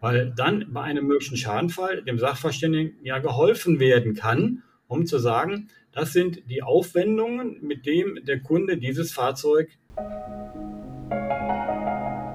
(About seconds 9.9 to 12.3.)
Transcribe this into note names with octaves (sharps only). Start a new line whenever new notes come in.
G#3 D#5 F#5
C#2
D#3
C3
G#3 C#5 F5
F5 G#5
C#2
F#5 A#5
D#3 D#5 F#5
F5 G#5
C3
F5 G#5
F#5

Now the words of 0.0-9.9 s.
Weil dann bei einem möglichen Schadenfall dem Sachverständigen ja geholfen werden kann, um zu sagen, das sind die Aufwendungen, mit dem der Kunde dieses Fahrzeug